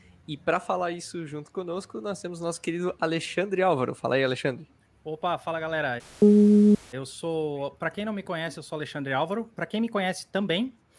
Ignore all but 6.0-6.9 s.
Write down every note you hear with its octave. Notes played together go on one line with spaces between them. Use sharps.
G#3